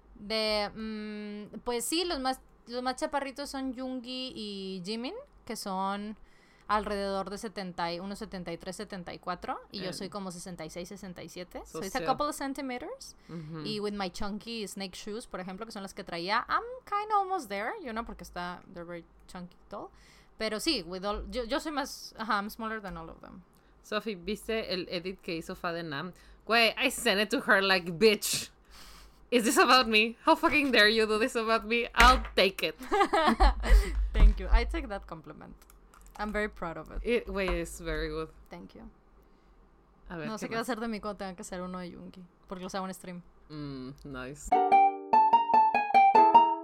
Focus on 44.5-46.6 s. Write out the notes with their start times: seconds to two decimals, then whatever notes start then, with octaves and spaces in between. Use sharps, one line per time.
44.51 D4 G4 A#4 F#5
44.72 G5
45.13 A5
45.33 A#5
45.54 A5
45.74 G#5
45.94 G5
46.14 E4 G#4 B4 A5
46.34 A#5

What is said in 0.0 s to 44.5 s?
De, mm, pues sí, los más, los más chaparritos son Jungi y Jimin, que son alrededor de 70, y- unos 73, 74, y yo soy como 66, 67. So So it's a couple of centimeters. Mhm. Y with my chunky snake shoes, por ejemplo, que son las que traía, I'm kind of almost there, you know, porque está, they're very chunky tall. Pero sí, with all, yo, yo soy más, ajá, I'm smaller than all of them. Sophie, ¿viste el edit que hizo Fa de Nam? Güey, I sent it to her like, bitch. Is this about me? How fucking dare you do this about me? I'll take it. Thank you. I take that compliment. I'm very proud of it. It, güey, it's very good. Thank you. A ver, No sé ¿qué va a hacer de mí cuando tenga que hacer uno de Jungi. Porque los hago en stream. Mm, nice.